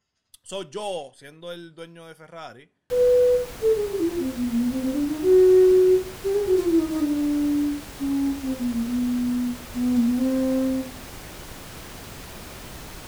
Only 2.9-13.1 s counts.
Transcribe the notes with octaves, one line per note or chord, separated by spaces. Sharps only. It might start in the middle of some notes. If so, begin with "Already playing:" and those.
Already playing: B4
A4
G#4
G4
E4
F4
C4
B3
A#3
B3
C4
C4
D4
D#4
F#4
G4
G#4
F#4
F4
E4
D#4
D#4
D4
C#4
C4
B3
A#3
B3
B3
A#3
B3
C4